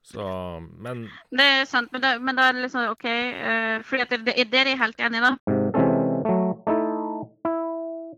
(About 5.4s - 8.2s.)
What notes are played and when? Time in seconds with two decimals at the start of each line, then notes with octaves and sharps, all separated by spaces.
5.47 G#2 C3
5.74 C3 E3 G#3 C4 C#4 A4
6.25 F#3 A3
6.67 A3 D#4 E4 A4
7.45 E4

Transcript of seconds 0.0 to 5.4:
Så, men Det er sant, men da, men da er det liksom OK. Uh, fordi at det, det, det er jeg helt enig i, da.